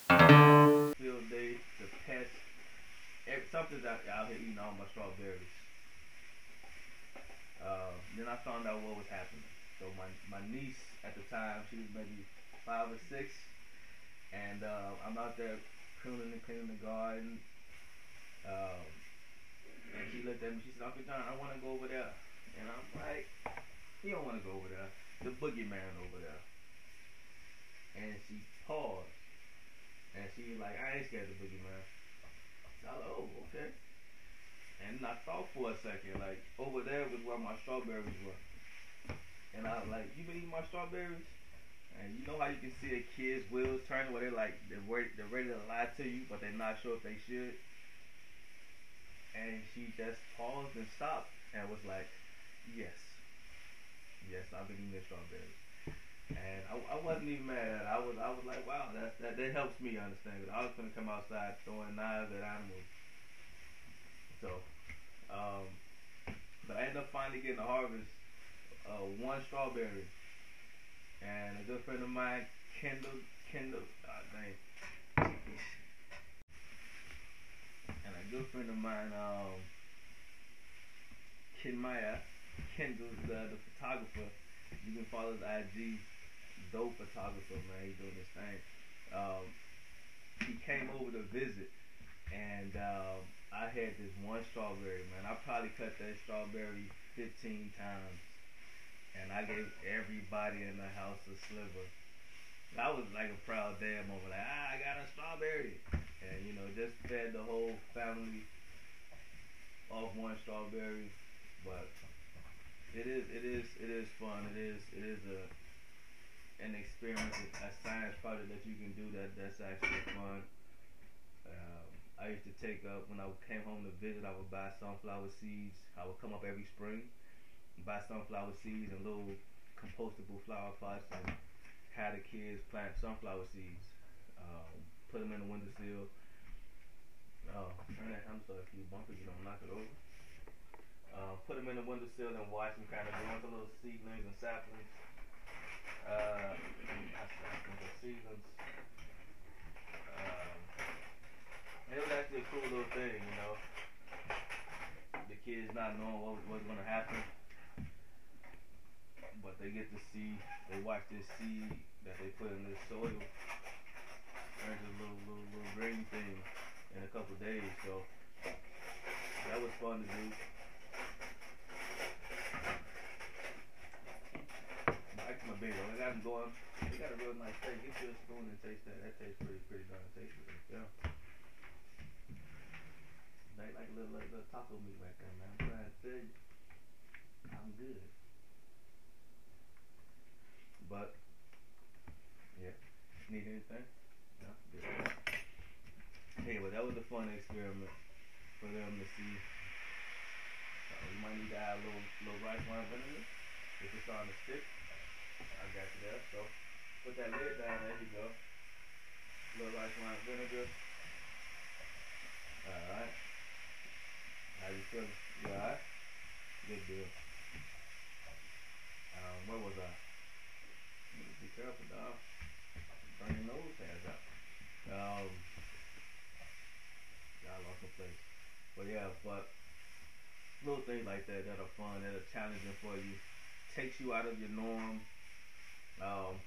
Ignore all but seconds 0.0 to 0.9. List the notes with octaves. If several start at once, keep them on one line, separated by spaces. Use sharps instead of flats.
F2
E2
D3